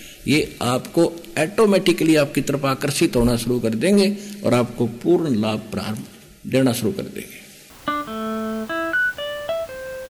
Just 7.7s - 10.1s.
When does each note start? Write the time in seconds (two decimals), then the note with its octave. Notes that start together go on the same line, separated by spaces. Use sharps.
7.88 D4
8.07 A3
8.69 E4
8.93 F#6
9.18 D5
9.49 E5
9.69 C5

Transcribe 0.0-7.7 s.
ये आपको ऑटोमेटिकली आपकी तरफ़ आकर्षित होना शुरू कर देंगे और आपको पूर्ण लाभ प्रारंभ देना शुरू कर देंगे।